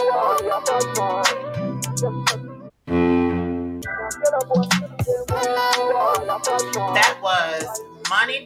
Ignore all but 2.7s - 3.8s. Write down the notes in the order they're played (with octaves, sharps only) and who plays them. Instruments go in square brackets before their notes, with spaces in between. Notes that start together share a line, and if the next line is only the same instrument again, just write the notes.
[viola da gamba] F2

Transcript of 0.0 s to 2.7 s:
a bad man.